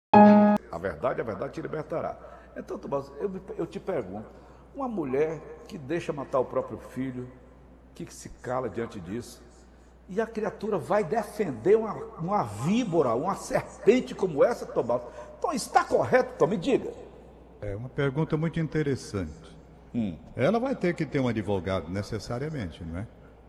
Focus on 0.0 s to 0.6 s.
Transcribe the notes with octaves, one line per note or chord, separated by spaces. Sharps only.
G#3 G#5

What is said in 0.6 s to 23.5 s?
a verdade, a verdade te libertará. Então, Tomás, eu, eu te pergunto: uma mulher que deixa matar o próprio filho, que se cala diante disso, e a criatura vai defender uma, uma víbora, uma serpente como essa, Tomás? Então, está correto, Tom? Me diga. É uma pergunta muito interessante. Ela vai ter que ter um advogado necessariamente, não é?